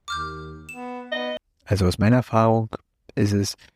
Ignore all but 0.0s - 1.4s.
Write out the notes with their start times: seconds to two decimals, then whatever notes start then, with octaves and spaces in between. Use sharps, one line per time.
0.08 D#2 D6 F6 G6
0.69 B3 E7
1.12 B3 D#5